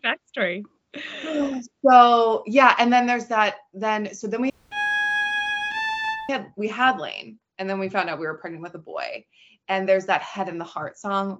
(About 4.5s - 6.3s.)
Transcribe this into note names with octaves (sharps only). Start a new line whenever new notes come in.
G#5
A5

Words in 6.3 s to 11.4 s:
had we had Lane, and then we found out we were pregnant with a boy. And there's that Head and the Heart song,